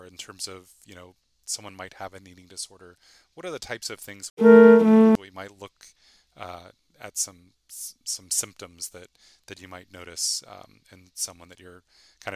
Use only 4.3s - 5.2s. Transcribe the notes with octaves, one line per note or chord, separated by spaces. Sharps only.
A3 A#4
A3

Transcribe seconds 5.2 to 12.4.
we might look uh, at some some symptoms that that you might notice um, in someone that you're kind